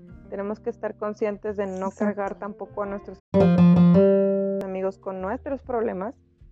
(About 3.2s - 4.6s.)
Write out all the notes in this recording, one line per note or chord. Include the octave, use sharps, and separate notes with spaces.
G3
F3
F3
F3
G3